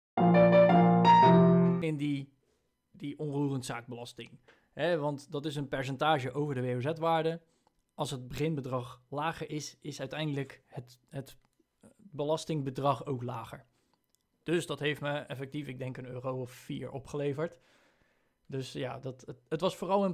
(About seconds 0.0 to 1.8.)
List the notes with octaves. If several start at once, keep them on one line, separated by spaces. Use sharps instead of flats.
A#2 F3 F5
D5
D5
A#2 F3 F5
A#5
C3 F3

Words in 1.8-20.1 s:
in die, die onroerend zaakbelasting. Hè, want dat is een percentage over de WOZ-waarde. Als het beginbedrag lager is, is uiteindelijk het, het belastingbedrag ook lager. Dus dat heeft me effectief, ik denk, een euro of vier opgeleverd. Dus ja, dat, het, het was vooral een